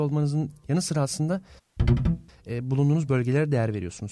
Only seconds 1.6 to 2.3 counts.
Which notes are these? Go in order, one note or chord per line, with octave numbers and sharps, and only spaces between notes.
A2
A#2
C3
E3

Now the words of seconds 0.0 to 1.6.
olmanızın yanı sıra aslında